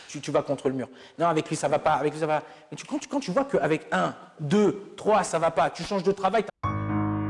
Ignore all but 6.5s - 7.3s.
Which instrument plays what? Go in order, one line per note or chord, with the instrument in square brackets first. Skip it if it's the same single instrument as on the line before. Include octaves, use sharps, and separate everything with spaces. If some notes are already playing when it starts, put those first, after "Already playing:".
[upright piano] G#1 C#6
G#2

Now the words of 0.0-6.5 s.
contre le mur. Non, avec lui, ça va pas. Avec lui, ça va. Mais quand, tu, vois qu'avec un, deux, trois, ça va pas, tu changes de travail, tu